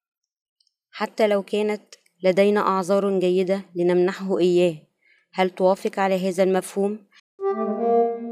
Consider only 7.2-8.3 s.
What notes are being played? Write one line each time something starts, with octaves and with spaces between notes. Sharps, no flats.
G4
A3
G#3
A#3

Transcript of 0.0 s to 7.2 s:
حتى لو كانت لدينا أعذار جيدة لنمنحه إياه هل توافق على هذا المفهوم؟